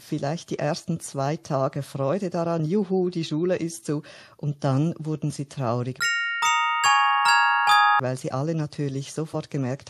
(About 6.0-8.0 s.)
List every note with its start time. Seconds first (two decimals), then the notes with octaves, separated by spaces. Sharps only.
6.01 F6 A#6 C#7 F7
6.42 A#5 D#6 C#7 F7
6.84 G#5 C#6 G#6 F7
7.25 A#5 F6 G#6 F7
7.67 G#5 D#6 G#6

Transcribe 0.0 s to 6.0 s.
vielleicht die ersten zwei Tage Freude daran, juhu, die Schule ist zu, und dann wurden sie traurig,